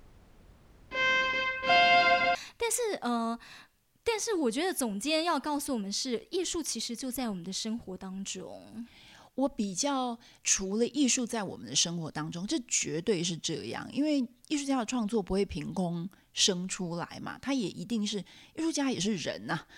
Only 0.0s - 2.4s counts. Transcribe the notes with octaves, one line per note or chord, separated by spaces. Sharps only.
C5
C5 F5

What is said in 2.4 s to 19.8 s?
但是呃，但是我觉得总监要告诉我们是，艺术其实就在我们的生活当中。我比较除了艺术在我们的生活当中，这绝对是这样，因为艺术家的创作不会凭空生出来嘛，他也一定是艺术家，也是人呐、